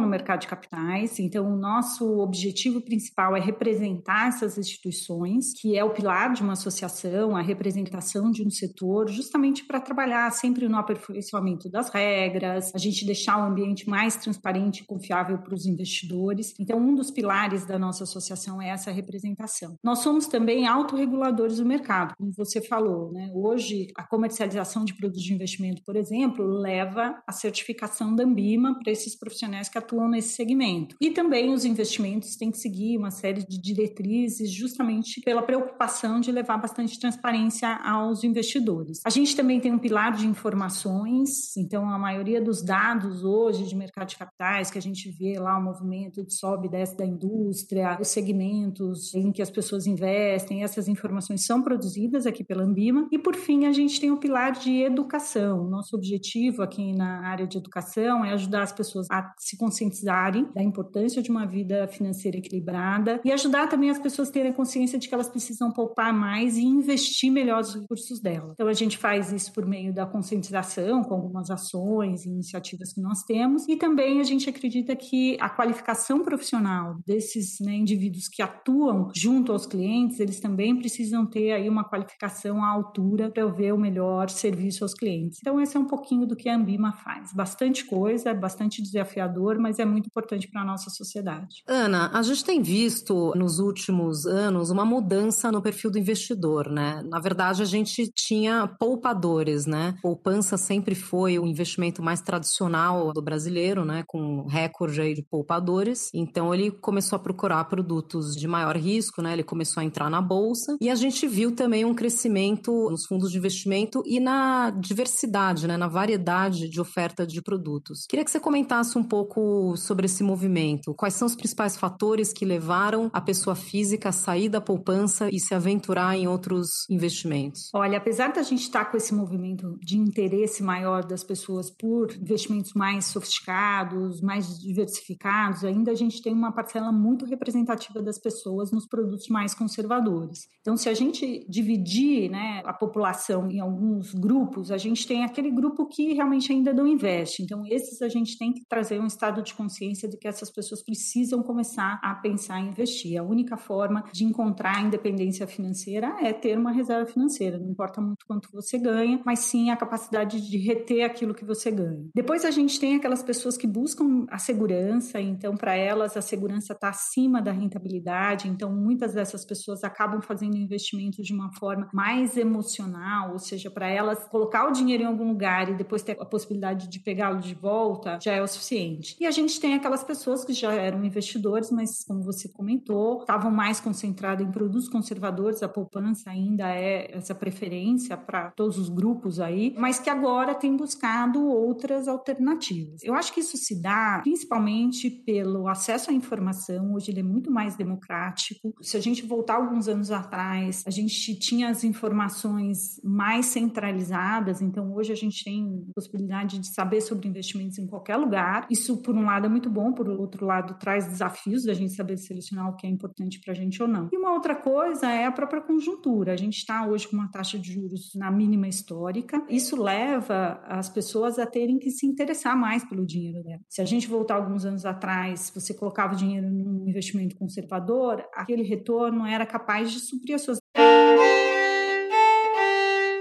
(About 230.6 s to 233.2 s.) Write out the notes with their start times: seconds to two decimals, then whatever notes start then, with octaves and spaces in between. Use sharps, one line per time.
230.76 A#3 D4
231.17 G4 C5
231.50 G4
232.11 A4
232.55 G4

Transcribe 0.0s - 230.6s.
no mercado de capitais. Então, o nosso objetivo principal é representar essas instituições, que é o pilar de uma associação, a representação de um setor, justamente para trabalhar sempre no aperfeiçoamento das regras, a gente deixar o ambiente mais transparente e confiável para os investidores. Então, um dos pilares da nossa associação é essa representação. Nós somos também autorreguladores do mercado, como você falou, né? Hoje, a comercialização de produtos de investimento, por exemplo, leva a certificação da Ambima para esses profissionais que atuam nesse segmento. E também os investimentos têm que seguir uma série de diretrizes justamente pela preocupação de levar bastante transparência aos investidores. A gente também tem um pilar de informações, então a maioria dos dados hoje de mercado de capitais que a gente vê lá o movimento de sobe e desce da indústria, os segmentos em que as pessoas investem, essas informações são produzidas aqui pela Ambima. E por fim, a gente tem o pilar de educação. Nosso objetivo objetivo aqui na área de educação é ajudar as pessoas a se conscientizarem da importância de uma vida financeira equilibrada e ajudar também as pessoas a terem consciência de que elas precisam poupar mais e investir melhor os recursos delas. Então a gente faz isso por meio da conscientização, com algumas ações e iniciativas que nós temos, e também a gente acredita que a qualificação profissional desses né, indivíduos que atuam junto aos clientes, eles também precisam ter aí uma qualificação à altura para ver o melhor serviço aos clientes. Então esse é um pouquinho do do que a Ambima faz. Bastante coisa, é bastante desafiador, mas é muito importante para a nossa sociedade. Ana, a gente tem visto nos últimos anos uma mudança no perfil do investidor, né? Na verdade, a gente tinha poupadores, né? Poupança sempre foi o investimento mais tradicional do brasileiro, né? Com recorde aí de poupadores. Então, ele começou a procurar produtos de maior risco, né? Ele começou a entrar na bolsa e a gente viu também um crescimento nos fundos de investimento e na diversidade, né? Na variedade variedade de oferta de produtos. Queria que você comentasse um pouco sobre esse movimento. Quais são os principais fatores que levaram a pessoa física a sair da poupança e se aventurar em outros investimentos? Olha, apesar da gente estar com esse movimento de interesse maior das pessoas por investimentos mais sofisticados, mais diversificados, ainda a gente tem uma parcela muito representativa das pessoas nos produtos mais conservadores. Então, se a gente dividir né, a população em alguns grupos, a gente tem aquele grupo que realmente ainda não investe. Então, esses a gente tem que trazer um estado de consciência de que essas pessoas precisam começar a pensar em investir. A única forma de encontrar independência financeira é ter uma reserva financeira. Não importa muito quanto você ganha, mas sim a capacidade de reter aquilo que você ganha. Depois a gente tem aquelas pessoas que buscam a segurança, então para elas a segurança está acima da rentabilidade, então muitas dessas pessoas acabam fazendo investimentos de uma forma mais emocional, ou seja, para elas colocar o dinheiro em algum lugar e depois ter a possibilidade de pegá-lo de volta, já é o suficiente. E a gente tem aquelas pessoas que já eram investidores, mas como você comentou, estavam mais concentrados em produtos conservadores, a poupança ainda é essa preferência para todos os grupos aí, mas que agora tem buscado outras alternativas. Eu acho que isso se dá principalmente pelo acesso à informação, hoje ele é muito mais democrático. Se a gente voltar alguns anos atrás, a gente tinha as informações mais centralizadas, então hoje a gente tem possibilidade de saber sobre investimentos em qualquer lugar. Isso, por um lado, é muito bom, por outro lado, traz desafios da gente saber selecionar o que é importante para a gente ou não. E uma outra coisa é a própria conjuntura. A gente está hoje com uma taxa de juros na mínima histórica. Isso leva as pessoas a terem que se interessar mais pelo dinheiro dela. Se a gente voltar alguns anos atrás, você colocava o dinheiro num investimento conservador, aquele retorno era capaz de suprir as suas